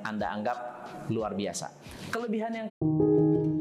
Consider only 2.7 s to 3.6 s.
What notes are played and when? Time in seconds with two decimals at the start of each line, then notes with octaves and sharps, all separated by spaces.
2.81 D#3
3.00 G#4
3.18 D#3
3.35 D#3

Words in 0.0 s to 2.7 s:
Anda anggap luar biasa? Kelebihan yang